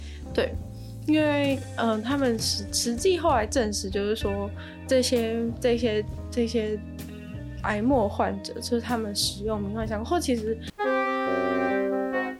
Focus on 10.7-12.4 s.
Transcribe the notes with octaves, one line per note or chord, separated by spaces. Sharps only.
G#4
C4 G4
C4
F#2
C4
G3
C4
G#2 F#4